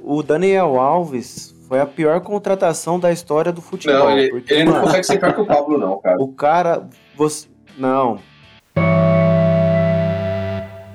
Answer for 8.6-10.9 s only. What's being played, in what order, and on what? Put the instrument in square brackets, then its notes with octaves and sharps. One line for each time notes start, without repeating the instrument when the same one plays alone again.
[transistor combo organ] G2 [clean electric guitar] E3 C#5 [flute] E5